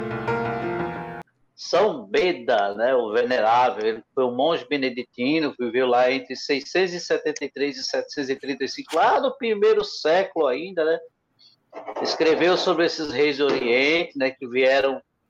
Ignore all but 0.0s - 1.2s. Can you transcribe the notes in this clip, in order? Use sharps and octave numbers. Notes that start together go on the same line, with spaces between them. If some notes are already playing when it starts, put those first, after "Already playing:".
Already playing: C2 A#2 A3 A4
C2
C2 A#3 A#4
C2
F3
E2
E2